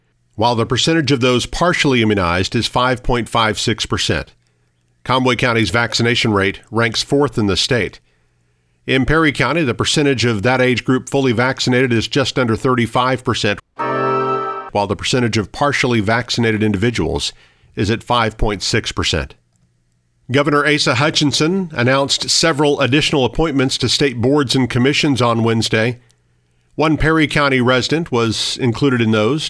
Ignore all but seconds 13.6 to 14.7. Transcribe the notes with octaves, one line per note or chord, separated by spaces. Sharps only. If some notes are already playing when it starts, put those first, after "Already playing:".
C3 A3 D#4 G4 C#5 D5 G5 E6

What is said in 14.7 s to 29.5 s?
while the percentage of partially vaccinated individuals is at 5.6%. Governor Asa Hutchinson announced several additional appointments to state boards and commissions on Wednesday. One Perry County resident was included in those.